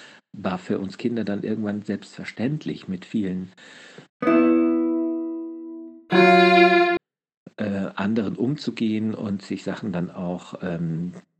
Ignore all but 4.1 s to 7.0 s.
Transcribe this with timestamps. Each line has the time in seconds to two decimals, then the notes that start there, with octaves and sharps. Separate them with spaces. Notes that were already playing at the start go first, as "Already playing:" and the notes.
4.22 B3 E4
6.12 F#3 F4